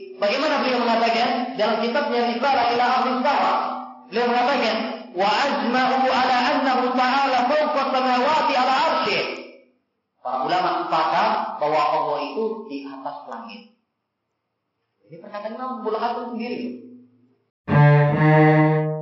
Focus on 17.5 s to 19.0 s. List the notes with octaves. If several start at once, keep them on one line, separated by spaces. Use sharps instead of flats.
D3
D#3